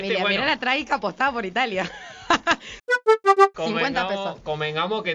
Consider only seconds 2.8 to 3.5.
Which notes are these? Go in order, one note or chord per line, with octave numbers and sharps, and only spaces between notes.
B4
A4
G4
G4